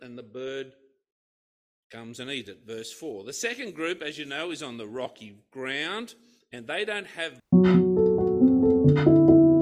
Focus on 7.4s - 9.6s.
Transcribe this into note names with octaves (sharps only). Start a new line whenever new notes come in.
F#3
F#3
A4
F#4
C4
A4
D3
E4
E4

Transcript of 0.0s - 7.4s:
and the bird comes and eats it. Verse 4. The second group, as you know, is on the rocky ground and they don't have